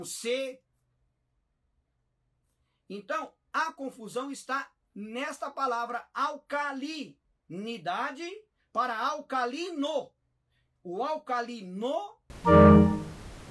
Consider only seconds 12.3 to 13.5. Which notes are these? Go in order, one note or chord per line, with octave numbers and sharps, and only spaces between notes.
F2 D#3 G#3 A#4 D5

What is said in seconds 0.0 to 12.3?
C. Então, a confusão está nesta palavra alcalinidade para alcalino. O alcalino